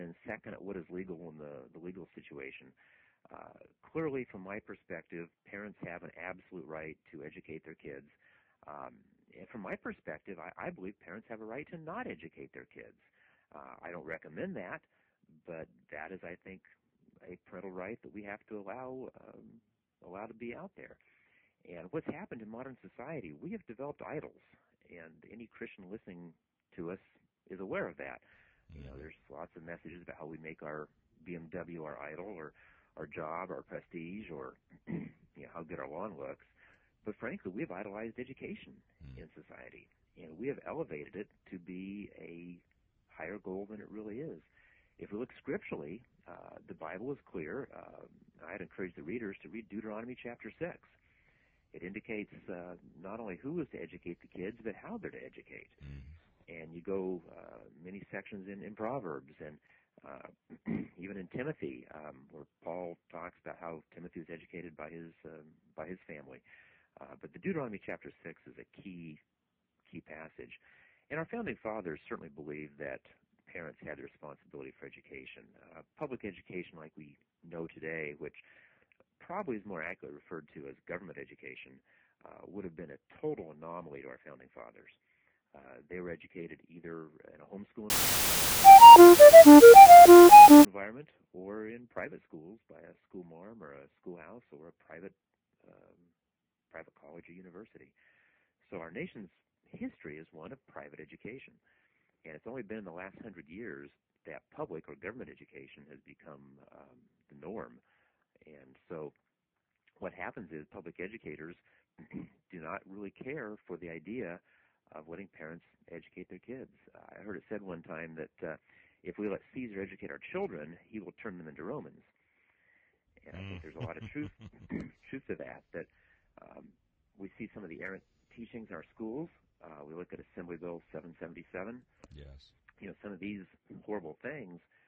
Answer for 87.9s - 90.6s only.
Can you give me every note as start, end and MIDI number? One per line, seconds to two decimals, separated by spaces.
88.65 88.80 79
88.80 88.98 82
88.98 89.13 65
89.19 89.28 74
89.33 89.41 76
89.46 89.58 62
89.62 89.72 70
89.75 89.86 79
89.88 90.05 77
90.07 90.30 65
90.31 90.48 80
90.49 90.61 62